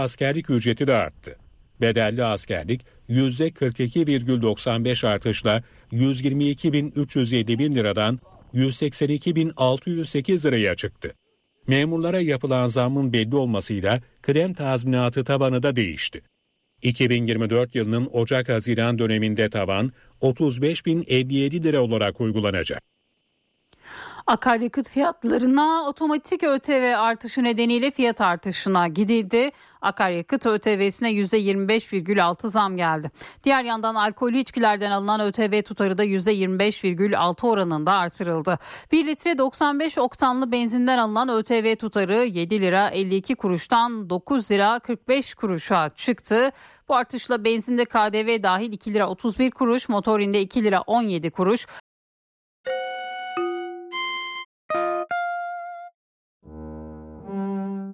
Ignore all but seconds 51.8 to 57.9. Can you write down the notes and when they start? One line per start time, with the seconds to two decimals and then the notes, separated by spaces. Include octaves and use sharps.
52.67 C5 F#5
53.37 F4
53.92 C6
54.70 F4 D#5
55.11 F5
56.47 D#2
57.23 G3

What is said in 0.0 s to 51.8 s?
askerlik ücreti de arttı. Bedelli askerlik %42,95 artışla 122.351 liradan 182.608 liraya çıktı. Memurlara yapılan zammın belli olmasıyla kıdem tazminatı tavanı da değişti. 2024 yılının Ocak-Haziran döneminde tavan 35.057 lira olarak uygulanacak. Akaryakıt fiyatlarına otomatik ÖTV artışı nedeniyle fiyat artışına gidildi. Akaryakıt ÖTV'sine %25,6 zam geldi. Diğer yandan alkollü içkilerden alınan ÖTV tutarı da %25,6 oranında artırıldı. 1 litre 95 oktanlı benzinden alınan ÖTV tutarı 7 lira 52 kuruştan 9 lira 45 kuruşa çıktı. Bu artışla benzinde KDV dahil 2 lira 31 kuruş, motorinde 2 lira 17 kuruş,